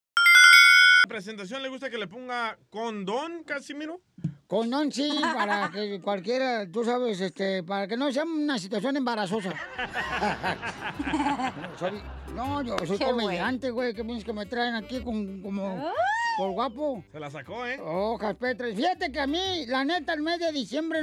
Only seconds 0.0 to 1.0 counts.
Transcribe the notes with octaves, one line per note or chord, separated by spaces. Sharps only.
F6
C7
F#6
F6
C#7